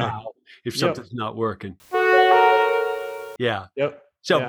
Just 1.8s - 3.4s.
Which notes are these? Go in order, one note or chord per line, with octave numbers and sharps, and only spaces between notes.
F#4 A4
C#5 F#5
A4 A#4
C#5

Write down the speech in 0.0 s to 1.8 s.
now if Yep. something's not working.